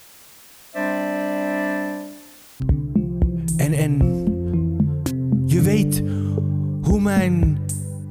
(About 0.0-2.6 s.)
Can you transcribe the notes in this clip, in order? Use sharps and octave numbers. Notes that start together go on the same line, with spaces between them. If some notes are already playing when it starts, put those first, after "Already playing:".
G3 C4 D4 C5 D5 E5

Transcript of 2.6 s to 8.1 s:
En, en je weet hoe mijn